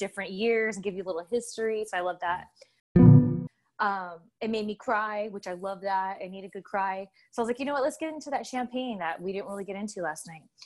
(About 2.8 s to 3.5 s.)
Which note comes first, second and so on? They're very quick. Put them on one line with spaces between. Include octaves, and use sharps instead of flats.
F3 B3 A#2 D3